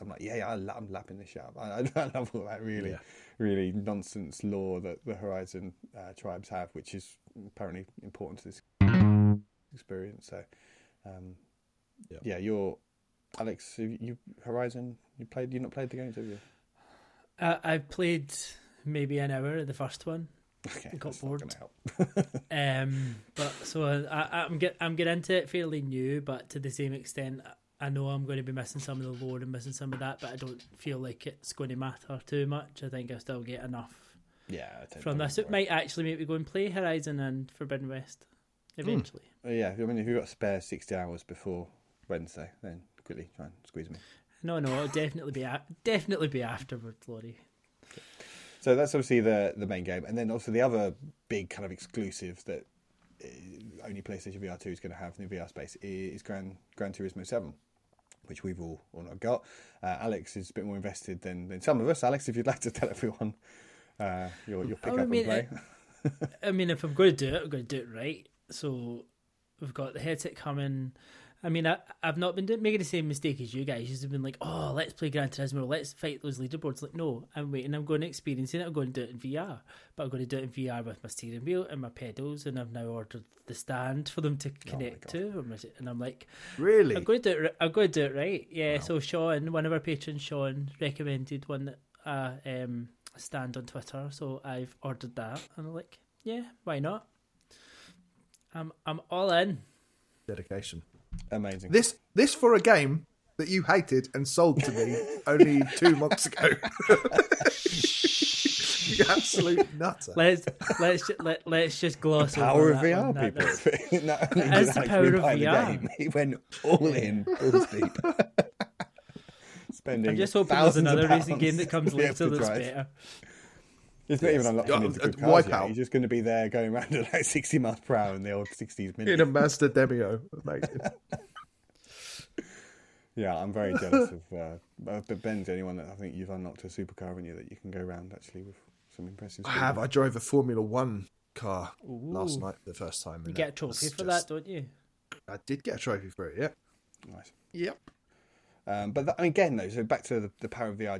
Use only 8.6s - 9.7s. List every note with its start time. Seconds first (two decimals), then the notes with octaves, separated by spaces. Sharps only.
8.81 G2
8.87 A#2
8.93 F#3
9.00 G#2